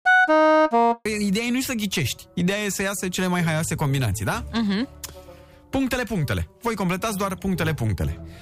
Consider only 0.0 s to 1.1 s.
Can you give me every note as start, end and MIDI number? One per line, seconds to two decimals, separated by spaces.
0.06 0.24 78
0.28 0.65 63
0.72 0.91 58